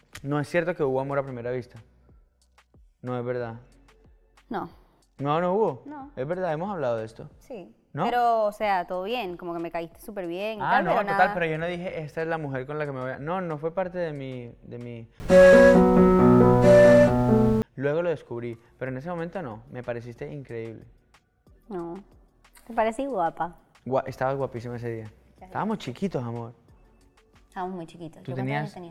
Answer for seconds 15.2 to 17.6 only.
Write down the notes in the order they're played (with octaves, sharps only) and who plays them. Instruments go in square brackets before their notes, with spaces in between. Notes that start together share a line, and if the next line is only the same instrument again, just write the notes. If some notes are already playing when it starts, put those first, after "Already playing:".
[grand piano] F#3 [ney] C#5
[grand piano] B3
F#3
F#3
B2
B3
[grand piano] F#3 [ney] D5
[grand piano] B2
B2
A3